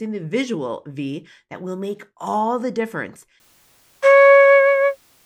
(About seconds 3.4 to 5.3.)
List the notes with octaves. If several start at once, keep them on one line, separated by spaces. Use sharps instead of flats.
C#5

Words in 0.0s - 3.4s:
in the visual V that will make all the difference